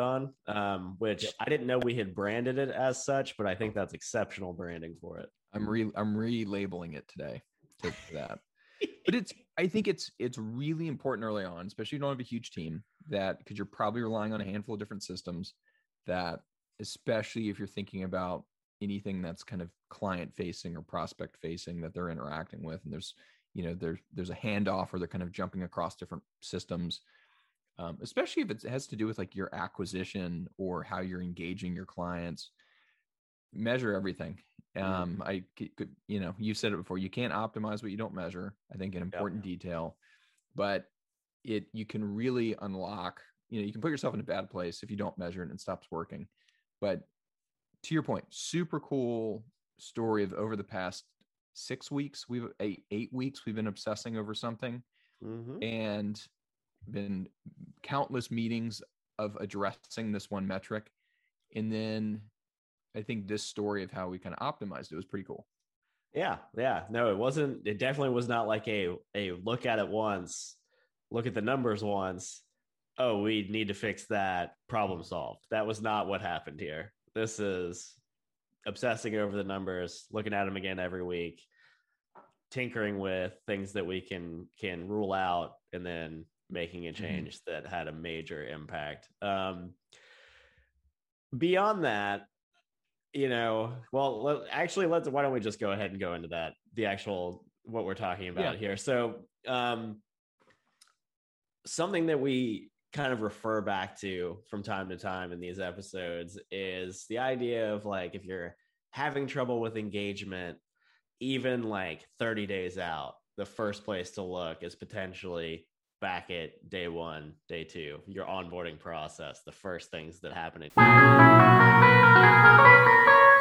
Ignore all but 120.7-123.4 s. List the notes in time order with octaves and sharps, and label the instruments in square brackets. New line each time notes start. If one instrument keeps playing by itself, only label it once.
[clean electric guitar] B1 A#2 F#3 G#4
C#4
E4
F#4
A#4
B4
A#4
F#4
G#4
A#4
C#5
B4
A#4
C#5